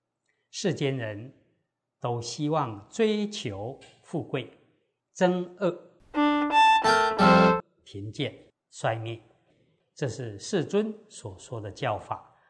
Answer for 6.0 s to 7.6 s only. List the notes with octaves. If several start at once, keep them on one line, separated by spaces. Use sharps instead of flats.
D4
A5
A3 A#4 G5 A5
C2 F2 G3 A4 C5